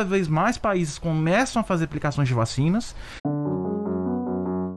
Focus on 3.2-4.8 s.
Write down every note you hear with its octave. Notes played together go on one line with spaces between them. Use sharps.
D3
F#2
G#3
F#2
B3
F#2
F#2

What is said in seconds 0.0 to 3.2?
vez mais países começam a fazer aplicações de vacinas